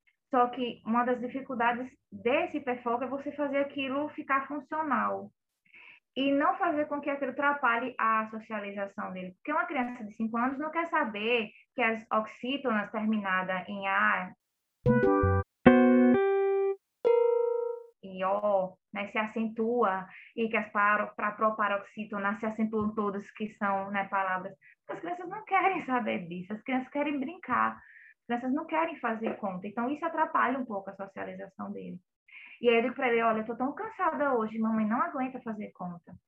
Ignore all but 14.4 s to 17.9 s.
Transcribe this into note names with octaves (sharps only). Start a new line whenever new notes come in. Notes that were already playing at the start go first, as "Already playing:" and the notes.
C3 A3 A#3 B4
B3 D4 G4 B4
F#2
B3 F#4 C5
G4
A#4 B4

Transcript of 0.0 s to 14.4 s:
Só que uma das dificuldades desse hiperfoco é você fazer aquilo ficar funcional. e não fazer com que aquilo atrapalhe a socialização dele. Porque uma criança de 5 anos não quer saber que as oxítonas terminadas em A